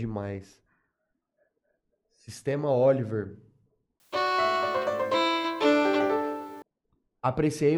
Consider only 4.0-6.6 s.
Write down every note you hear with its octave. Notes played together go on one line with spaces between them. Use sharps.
F#4 D5
E5
D5
C5
D5
C5
E4 C5
D4 A4
G4
G4
A4